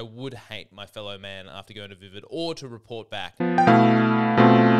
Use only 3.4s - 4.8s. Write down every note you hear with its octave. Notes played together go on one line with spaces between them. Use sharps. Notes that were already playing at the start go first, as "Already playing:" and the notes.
Already playing: F3 B3
G5
B2 A3 E4 F5
B2 A3 C4 F4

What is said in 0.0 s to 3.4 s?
I would hate my fellow man after going to Vivid, or to report back.